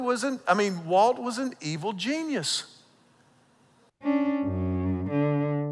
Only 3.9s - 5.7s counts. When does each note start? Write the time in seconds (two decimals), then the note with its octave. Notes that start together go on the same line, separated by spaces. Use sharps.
4.02 C#4 D4
4.45 F#2
5.10 D3